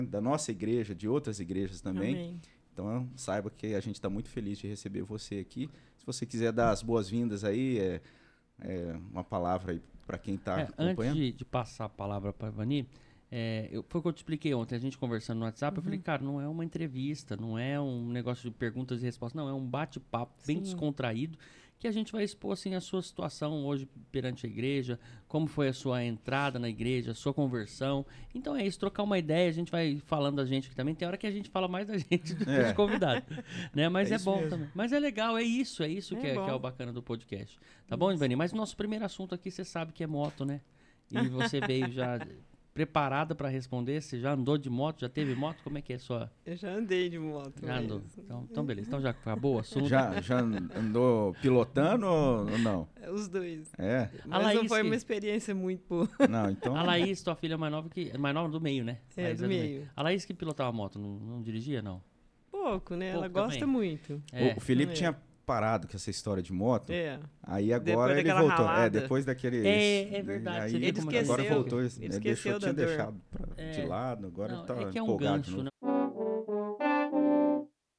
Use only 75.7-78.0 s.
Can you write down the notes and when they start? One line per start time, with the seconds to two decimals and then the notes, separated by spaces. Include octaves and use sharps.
75.84 A#2 G3 B3 C#4
76.15 G3 A3
76.48 G#3
76.80 C4 D4
77.12 B2 G3 C4 D4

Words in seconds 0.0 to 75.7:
Da nossa igreja, de outras igrejas também. Amém. Então, saiba que a gente está muito feliz de receber você aqui. Se você quiser dar as boas-vindas aí, é, é, uma palavra aí para quem está é, acompanhando. Antes de, de, passar a palavra para a Vani, é, eu, foi o que eu te expliquei ontem, a gente conversando no WhatsApp, uhum. eu falei, cara, não é uma entrevista, não é um negócio de perguntas e respostas, não, é um bate-papo bem descontraído que a gente vai expor assim a sua situação hoje perante a igreja, como foi a sua entrada na igreja, a sua conversão. Então é isso, trocar uma ideia, a gente vai falando da gente aqui também. Tem hora que a gente fala mais da gente do que é. convidados, né? Mas é, é bom mesmo. também. Mas é legal, é isso, é isso é que, é, que, é, o bacana do podcast. Tá bom, Ivani? Mas o nosso primeiro assunto aqui, você sabe que é moto, né? E você veio já preparada para responder? Você já andou de moto? Já teve moto? Como é que é a sua? Eu já andei de moto. Já andou. Então, então, beleza. Então já acabou o assunto. Já, já andou pilotando ou não? Os dois. É. Mas Laís não foi que... uma experiência muito boa. Não, então... A Laís, tua filha mais nova, que... mais nova do meio, né? É, Laís do, é do meio. meio. A Laís que pilotava a moto, não, não dirigia, não? Pouco, né? Pouco Ela gosta também. muito. É. O, o Felipe tinha parado com essa história de moto. É. Aí agora ele voltou. É, ralada. É, depois daquele. É, é verdade. Aí, ele esqueceu, agora voltou. Ele, ele deixou, tinha dor. deixado pra, é. de lado, agora Não, tá É que é um gancho, né?